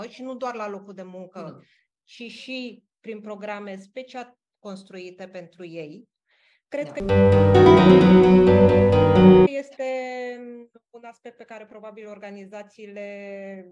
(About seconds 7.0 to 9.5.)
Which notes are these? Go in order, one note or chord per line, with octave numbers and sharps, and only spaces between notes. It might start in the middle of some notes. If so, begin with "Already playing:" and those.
Already playing: G3
G2
D#3
D#3 F#4
E4
F#3 D#4
C4
F#3 B3
F#3
G2
G2
D#3
F#3